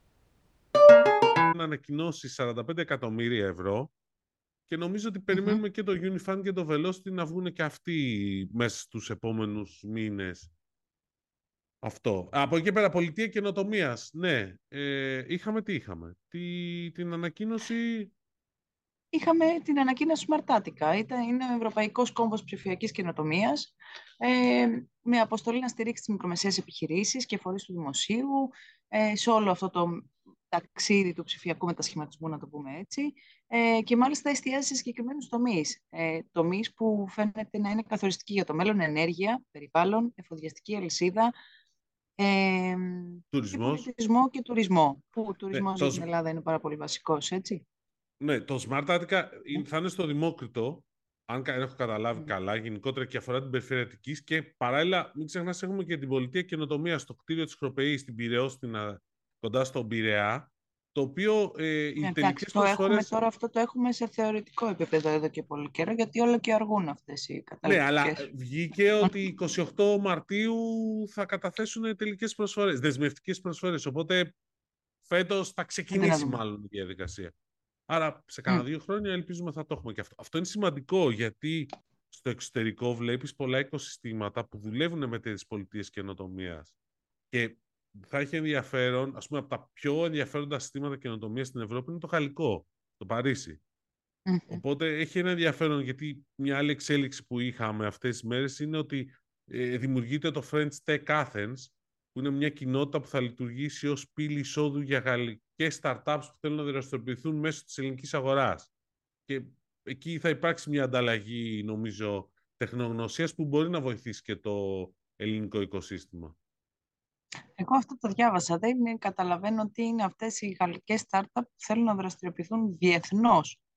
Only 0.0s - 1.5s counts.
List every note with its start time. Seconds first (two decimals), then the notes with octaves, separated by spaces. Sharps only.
0.75 D5
0.89 A#3
1.06 G#4
1.22 A#4
1.36 E3